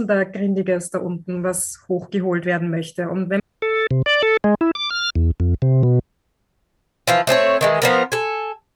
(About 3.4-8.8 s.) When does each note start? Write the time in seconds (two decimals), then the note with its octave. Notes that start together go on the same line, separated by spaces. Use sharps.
3.62 A4
3.91 C3
4.06 D5
4.23 A4
4.44 G#3
4.61 E4
4.75 D6
4.90 F6
5.16 E2
5.40 F2
5.62 C3
5.83 B2
7.07 E3 F3 F4
7.27 A3 C4 G#4 C#5
7.61 D#3 E3 G#3
7.82 F3 B3 A#4
8.12 A4 G#5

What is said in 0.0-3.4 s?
denn da Grindiges da unten, was hochgeholt werden möchte? Und wenn